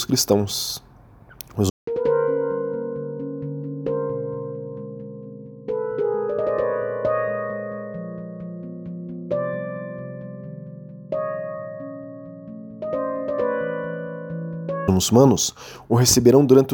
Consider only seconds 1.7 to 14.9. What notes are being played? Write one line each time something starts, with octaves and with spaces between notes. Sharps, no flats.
A#4
B4
D3 A#4 C5
C#4
G3
A#3
D3
C#4
D3
C#4
G#3 A#4 C5
B2
B2
G#3
G#3
G#3
C4
G#3
G#3 A4 B4
A#2
G#4 A#4
G#3
D5
A#2 D#5
C5 D5
A#2 B4 C#5
A#2
A#2 C#5 D#5
G#3
G#3
G#3
F3
F3
F3
B3
F3
B3
C3 C5 D5
G3
G3
C3
G3
D#3
C3
G3
A#2 C#5 D#5
F3
A#2
C#4
A#2
F3
A3
A#2
D#5
C#4 C5 D5
C#4
D5
A3 B4 C#5
E3
E3
E3
E3
E3
C#5